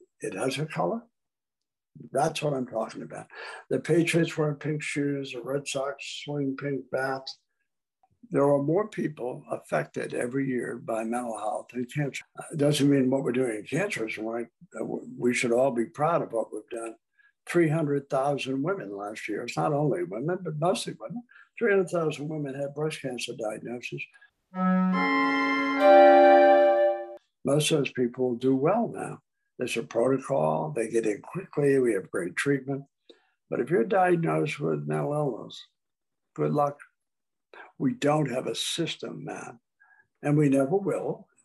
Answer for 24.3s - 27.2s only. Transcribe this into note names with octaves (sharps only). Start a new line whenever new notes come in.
F#3
C#4 A4 C6
F4 D5 G5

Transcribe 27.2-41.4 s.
Most of those people do well now. There's a protocol, they get in quickly, we have great treatment. But if you're diagnosed with mental illness, good luck. We don't have a system, man and we never will